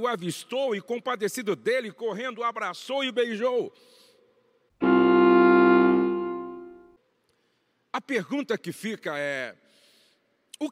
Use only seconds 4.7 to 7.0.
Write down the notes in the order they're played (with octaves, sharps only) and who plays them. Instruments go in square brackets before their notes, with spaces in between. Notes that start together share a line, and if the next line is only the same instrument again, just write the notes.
[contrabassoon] C2 [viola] F4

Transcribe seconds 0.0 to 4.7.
o avistou e, compadecido dele, correndo, abraçou e beijou.